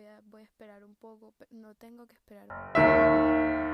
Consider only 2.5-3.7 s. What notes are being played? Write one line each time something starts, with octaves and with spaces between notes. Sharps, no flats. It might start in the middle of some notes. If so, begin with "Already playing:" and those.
Already playing: F#1
D#2 D#3 E5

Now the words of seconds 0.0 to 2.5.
a, voy a esperar un poco, pero no tengo que esperar